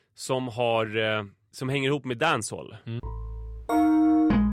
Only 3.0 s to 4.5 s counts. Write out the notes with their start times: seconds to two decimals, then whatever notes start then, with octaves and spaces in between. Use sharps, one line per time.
3.03 A1
3.69 D#4 A#4 F5 C#6
4.30 A#1 G#3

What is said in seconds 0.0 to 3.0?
som har, eh, som hänger ihop med dancehall.